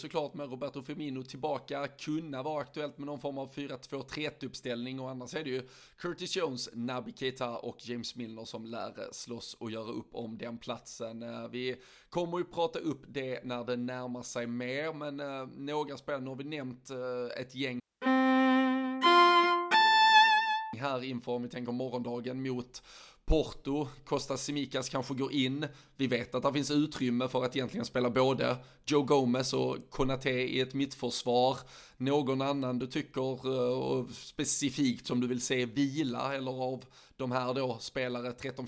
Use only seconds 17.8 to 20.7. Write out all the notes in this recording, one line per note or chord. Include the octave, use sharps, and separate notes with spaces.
C4
F4 C6
A5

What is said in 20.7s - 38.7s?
här inför om vi tänker morgondagen mot Porto, Kostas Simikas kanske går in. Vi vet att det finns utrymme för att egentligen spela både Joe Gomez och Konate i ett mittförsvar. Någon annan du tycker, eh, specifikt som du vill se vila, eller av de här då spelare 13,